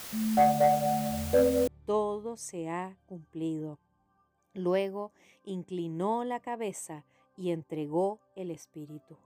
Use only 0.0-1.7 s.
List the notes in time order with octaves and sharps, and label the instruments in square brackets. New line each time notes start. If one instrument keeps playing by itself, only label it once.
[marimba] A3
D3 D5 F#5
D3 D5 F#5
A3
E2
C4 B4 D5